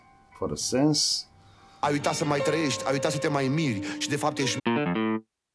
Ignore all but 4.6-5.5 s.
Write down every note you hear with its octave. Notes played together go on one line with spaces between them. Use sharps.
A#2
D3
F2
A2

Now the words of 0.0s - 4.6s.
fără sens. Ai uitat să mai trăiești, ai uitat să te mai miri și de fapt ești